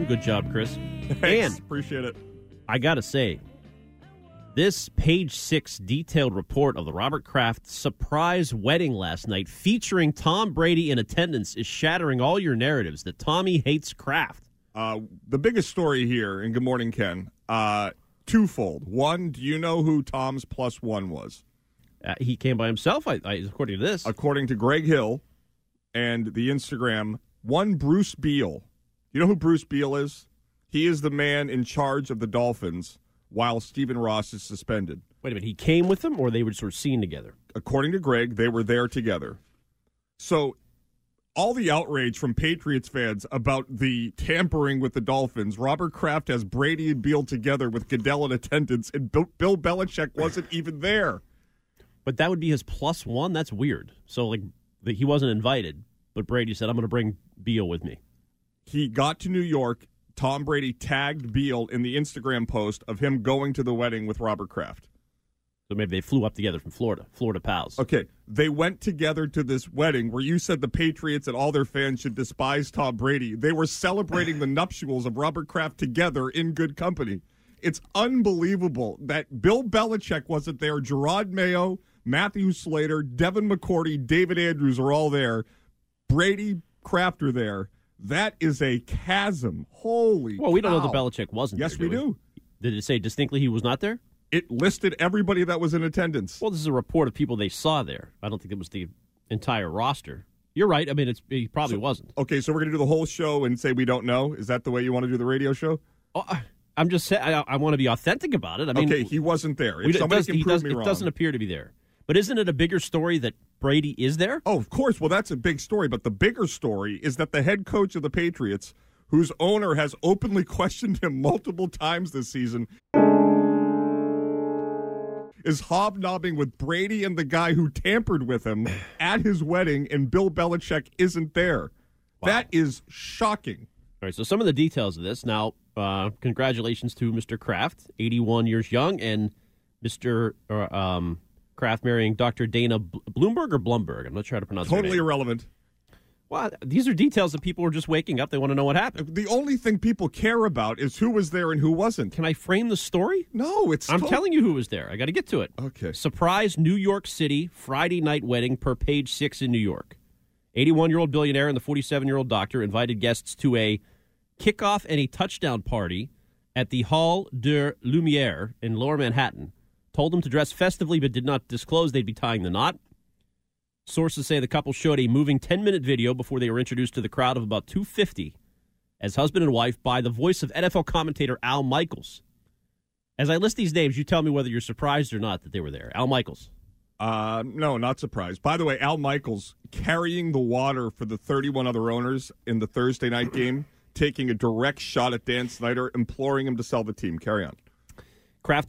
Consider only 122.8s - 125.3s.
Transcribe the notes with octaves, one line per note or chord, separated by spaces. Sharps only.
C#3 G#3 A3 D4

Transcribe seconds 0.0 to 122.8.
Good job, Chris. Thanks. And Appreciate it. I got to say, this page six detailed report of the Robert Kraft surprise wedding last night featuring Tom Brady in attendance is shattering all your narratives that Tommy hates Kraft. Uh, the biggest story here, and good morning, Ken. Uh, twofold. One, do you know who Tom's plus one was? Uh, he came by himself, I, I, according to this. According to Greg Hill and the Instagram, one Bruce Beal. You know who Bruce Beal is? He is the man in charge of the Dolphins while Stephen Ross is suspended. Wait a minute, he came with them, or they were sort of seen together? According to Greg, they were there together. So all the outrage from Patriots fans about the tampering with the Dolphins. Robert Kraft has Brady and Beal together with Goodell in attendance, and Bill, Bill Belichick wasn't even there. But that would be his plus one. That's weird. So like he wasn't invited, but Brady said, "I'm going to bring Beal with me." He got to New York. Tom Brady tagged Beal in the Instagram post of him going to the wedding with Robert Kraft. So maybe they flew up together from Florida, Florida pals. Okay, they went together to this wedding where you said the Patriots and all their fans should despise Tom Brady. They were celebrating the nuptials of Robert Kraft together in good company. It's unbelievable that Bill Belichick wasn't there. Jerod Mayo, Matthew Slater, Devin McCourty, David Andrews are all there. Brady, Kraft are there. That is a chasm. Holy Well, we don't know that Belichick wasn't. Yes, there, we do. Did it say distinctly he was not there? It listed everybody that was in attendance. Well, this is a report of people they saw there. I don't think it was the entire roster. You're right. I mean, it's he probably wasn't. Okay, so we're going to do the whole show and say we don't know. Is that the way you want to do the radio show? Oh, I'm just saying. I, I want to be authentic about it. I mean, okay, he wasn't there. If somebody does, can prove does- me it wrong. doesn't appear to be there. But isn't it a bigger story that Brady is there? Oh, of course. Well, that's a big story. But the bigger story is that the head coach of the Patriots, whose owner has openly questioned him multiple times this season,